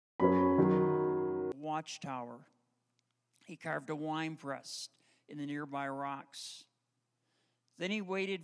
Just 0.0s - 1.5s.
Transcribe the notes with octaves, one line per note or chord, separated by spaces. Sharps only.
F#2 F#3 C#4 B5
D#3 F#3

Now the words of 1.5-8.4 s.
watchtower. He carved a wine press in the nearby rocks. Then he waited